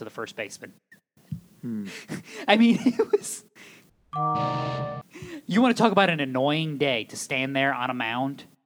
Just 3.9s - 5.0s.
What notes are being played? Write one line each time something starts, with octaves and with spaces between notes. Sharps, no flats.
D#3 F#5 D6
D2 C3 D5